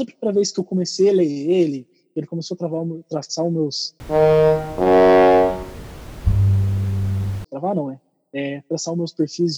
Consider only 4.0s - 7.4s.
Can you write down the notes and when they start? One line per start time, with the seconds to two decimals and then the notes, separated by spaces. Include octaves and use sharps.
4.10 D#3
4.78 F#2
6.26 G2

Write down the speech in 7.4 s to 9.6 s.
Travar não, é, é traçar os meus perfis